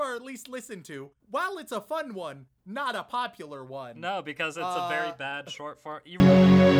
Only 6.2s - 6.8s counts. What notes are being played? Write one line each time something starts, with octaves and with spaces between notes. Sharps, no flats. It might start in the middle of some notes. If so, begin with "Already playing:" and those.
Already playing: F#2 C#3 F#3 C#5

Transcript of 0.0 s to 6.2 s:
our least listened to. While it's a fun one, not a popular one. No, because it's a very Uh, bad short form. You